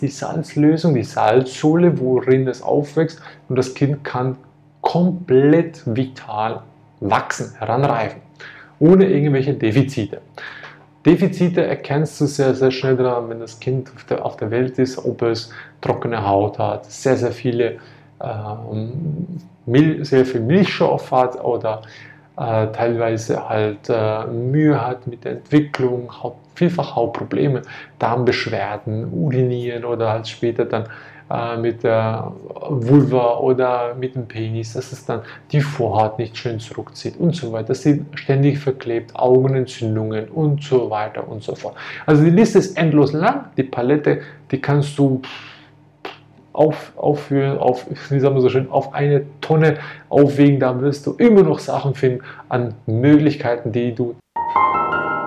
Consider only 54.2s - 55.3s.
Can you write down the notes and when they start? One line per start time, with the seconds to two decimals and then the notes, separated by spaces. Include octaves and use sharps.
54.36 A#5
54.56 C6
54.74 E6
54.92 F6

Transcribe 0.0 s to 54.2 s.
die Salzlösung, die Salzsohle, worin es aufwächst und das Kind kann komplett vital wachsen, heranreifen, ohne irgendwelche Defizite. Defizite erkennst du sehr, sehr schnell daran, wenn das Kind auf der, auf der Welt ist, ob es trockene Haut hat, sehr, sehr viele ähm, sehr viel Milchstoff hat oder äh, teilweise halt äh, Mühe hat mit der Entwicklung, Haut, vielfach Hautprobleme, Darmbeschwerden, Urinieren oder halt später dann äh, mit der Vulva oder mit dem Penis, dass es dann die Vorhaut nicht schön zurückzieht und so weiter. Das sind ständig verklebt, Augenentzündungen und so weiter und so fort. Also die Liste ist endlos lang, die Palette, die kannst du auf, aufführen, auf, wie sagen wir so schön, auf eine Tonne aufwägen, da wirst du immer noch Sachen finden an Möglichkeiten, die du